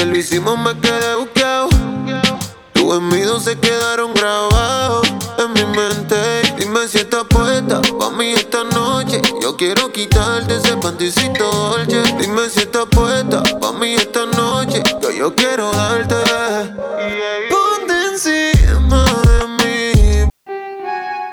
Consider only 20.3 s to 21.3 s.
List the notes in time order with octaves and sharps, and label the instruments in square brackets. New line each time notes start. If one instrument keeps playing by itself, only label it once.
[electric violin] G4
F#4 G#5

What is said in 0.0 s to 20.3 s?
lo hicimos me quedé buqueado. Tus gemidos se quedaron grabados en mi mente. Dime si estás puesta pa' mí esta noche. Yo quiero quitarte ese panticito dolce. Dime si estás puesta pa' mí esta noche. Yo, yo quiero darte. Ponte encima de mí,